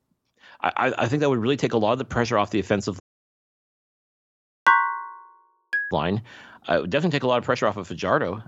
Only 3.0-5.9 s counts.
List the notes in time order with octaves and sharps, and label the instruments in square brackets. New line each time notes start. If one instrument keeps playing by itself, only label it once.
[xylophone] A#5 C6 C#6 F#6 G6 B6
G#6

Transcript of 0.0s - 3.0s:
I, I think that would really take a lot of the pressure off the offensive